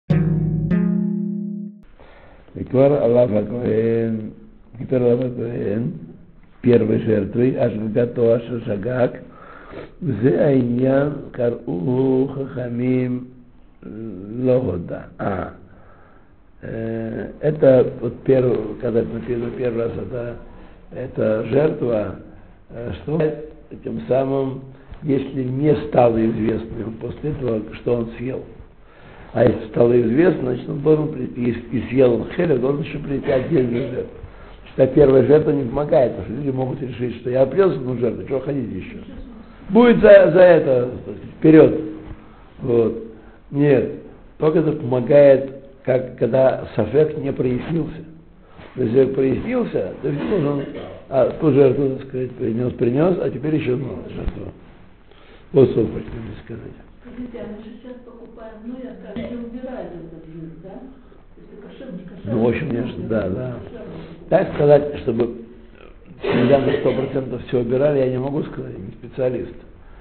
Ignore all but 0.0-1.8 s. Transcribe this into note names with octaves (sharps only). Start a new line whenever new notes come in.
A1 D#3 F3 F#3
F3 G#3